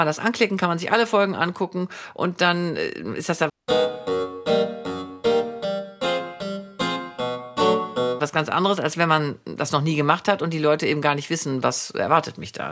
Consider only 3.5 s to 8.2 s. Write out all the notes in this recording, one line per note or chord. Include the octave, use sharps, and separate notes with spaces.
D#3 G#3 B3
F#2
D#3 G3 A#3
F#2
D#3 G3 A#3
G3
C4 F4 G#4 C5
G3
C4 F4 G#4 C5
B2
F#3 A3 D4 F#4
B2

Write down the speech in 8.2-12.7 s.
was ganz anderes, als wenn man das noch nie gemacht hat und die Leute eben gar nicht wissen, was erwartet mich da.